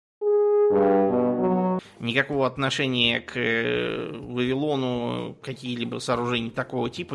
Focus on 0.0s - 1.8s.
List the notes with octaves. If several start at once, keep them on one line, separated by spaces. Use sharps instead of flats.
G#4
G2
B2
F#3